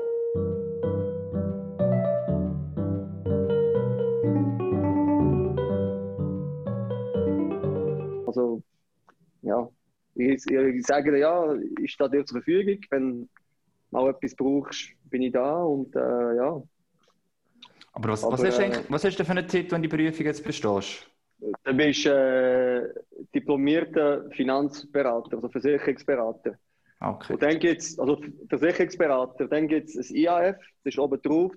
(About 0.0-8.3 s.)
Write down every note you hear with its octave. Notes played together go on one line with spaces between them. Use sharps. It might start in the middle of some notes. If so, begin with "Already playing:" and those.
Already playing: A#4
F#2 E3 G3
G2 E3 G3 B4
F#2 E3 G3
B2 F#3 D5
E5
D5
E2 D3 F#3
G2 E3 G3
F#2 D3 G3 A#4
A#4
B2 G3 B4
A#4
A#2 G3 D4
C#4
F#4
G2 E3 G3 D4
D4
D4
D4
E2 C#3 G3 F#4
F#4
G4
B4
G2 E3 G3
F#2 D3 F#3
A#2 G3 C#5
B4
F#2 E3 G3 A#4
D4
E4
G4
G2 D3 G3 C#5
A#4
G4
G4